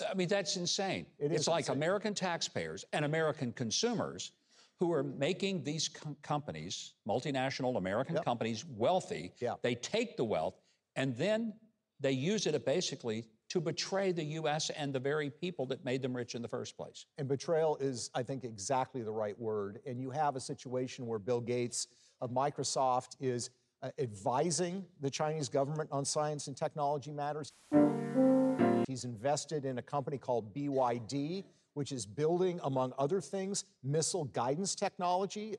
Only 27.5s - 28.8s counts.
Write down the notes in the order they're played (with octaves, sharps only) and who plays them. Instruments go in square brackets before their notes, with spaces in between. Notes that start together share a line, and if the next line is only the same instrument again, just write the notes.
[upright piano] D3 G3 A#3 [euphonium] D4
[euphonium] C4
[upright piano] A#2 G3 C4 F4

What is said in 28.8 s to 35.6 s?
He's invested in a company called BYD, which is building, among other things, missile guidance technology.